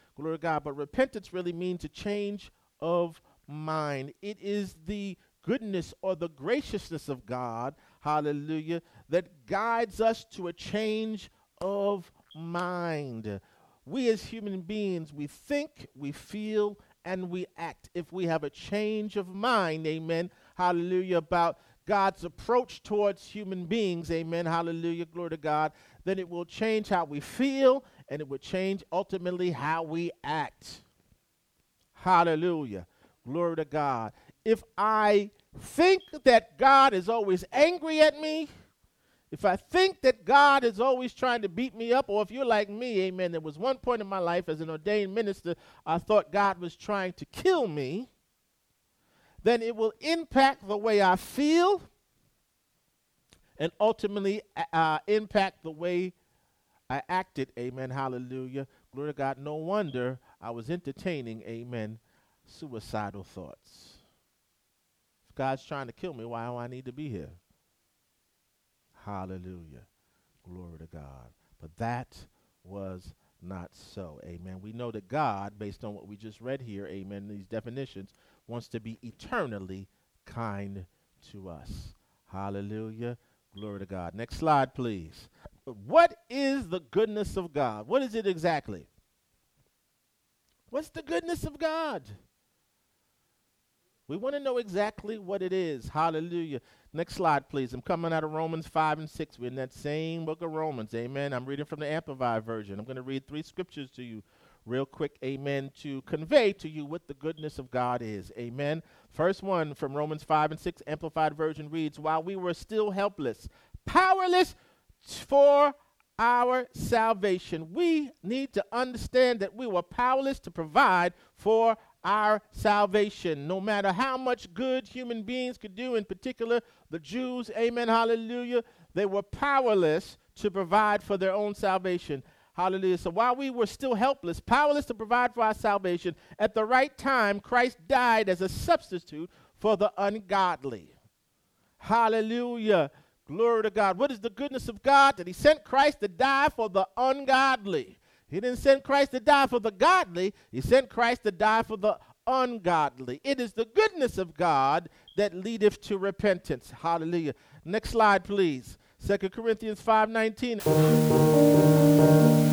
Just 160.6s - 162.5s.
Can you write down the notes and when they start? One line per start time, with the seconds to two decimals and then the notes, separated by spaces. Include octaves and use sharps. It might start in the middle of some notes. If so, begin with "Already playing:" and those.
160.66 D#3
160.88 A#3
161.10 D#3
161.33 D4
161.54 D#3
161.76 D4
161.99 D#3
162.20 A#3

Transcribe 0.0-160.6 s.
Glory to God. But repentance really means a change of mind. It is the goodness or the graciousness of God, hallelujah, that guides us to a change of mind. We as human beings, we think, we feel, and we act. If we have a change of mind, amen, hallelujah, about God's approach towards human beings, amen, hallelujah, glory to God, then it will change how we feel and it will change ultimately how we act. Hallelujah. Glory to God. If I think that God is always angry at me, if I think that God is always trying to beat me up, or if you're like me, amen, there was one point in my life as an ordained minister, I thought God was trying to kill me, then it will impact the way I feel and ultimately uh, impact the way I acted. Amen. Hallelujah. Glory to God. No wonder I was entertaining, amen, suicidal thoughts. If God's trying to kill me, why do I need to be here? Hallelujah. Glory to God. But that was not so. Amen. We know that God, based on what we just read here, amen, these definitions, wants to be eternally kind to us. Hallelujah. Glory to God. Next slide, please. What is the goodness of God? What is it exactly? What's the goodness of God? We want to know exactly what it is. Hallelujah. Next slide, please. I'm coming out of Romans 5 and 6. We're in that same book of Romans. Amen. I'm reading from the Amplified Version. I'm going to read three scriptures to you real quick. Amen. To convey to you what the goodness of God is. Amen. First one from Romans 5 and 6, Amplified Version reads While we were still helpless, powerless for our salvation, we need to understand that we were powerless to provide for our salvation. No matter how much good human beings could do, in particular the Jews, amen, hallelujah, they were powerless to provide for their own salvation. Hallelujah. So while we were still helpless, powerless to provide for our salvation, at the right time, Christ died as a substitute for the ungodly. Hallelujah. Glory to God. What is the goodness of God? That He sent Christ to die for the ungodly. He didn't send Christ to die for the godly, He sent Christ to die for the ungodly. It is the goodness of God that leadeth to repentance. Hallelujah. Next slide, please. 2 Corinthians 5:19.